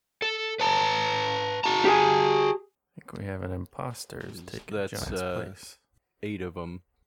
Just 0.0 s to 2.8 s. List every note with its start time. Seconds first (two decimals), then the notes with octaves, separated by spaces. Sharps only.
0.22 A4
0.60 B4 A5 A#5
1.64 F#4 A5 A#5
1.85 G4 G#4 G#5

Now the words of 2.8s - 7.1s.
I think we have an imposter who's taking That's, John's uh, place. Eight of them.